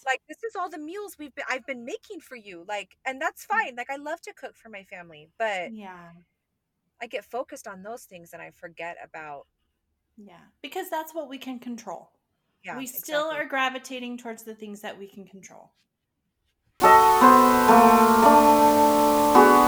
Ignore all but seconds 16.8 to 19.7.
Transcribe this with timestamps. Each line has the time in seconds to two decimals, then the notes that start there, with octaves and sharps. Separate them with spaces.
16.82 F#4 A4 D#5
17.21 B3 C5
17.68 A3 A#3
18.22 A3 D4
19.35 B3 F#4 G#4